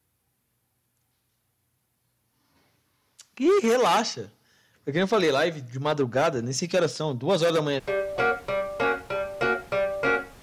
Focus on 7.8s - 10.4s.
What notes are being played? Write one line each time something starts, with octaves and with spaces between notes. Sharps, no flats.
G3
A#3 C#4 F#4
G3
A#3 C#4 F#4
G3
A#3 C#4 F#4
G3
A#3 C#4 F#4